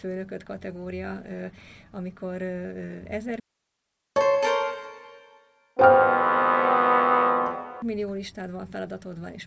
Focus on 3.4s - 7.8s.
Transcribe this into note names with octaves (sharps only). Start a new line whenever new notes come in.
A4 C5 C#5
A4 A#4 C5
G#1 F2 B3 C5 G5 F6